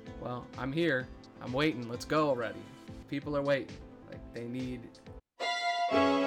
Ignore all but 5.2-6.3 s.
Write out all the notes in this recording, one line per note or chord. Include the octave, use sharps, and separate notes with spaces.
F5 B5 B6
F#2 C#4 G#4 B4 E5 C#6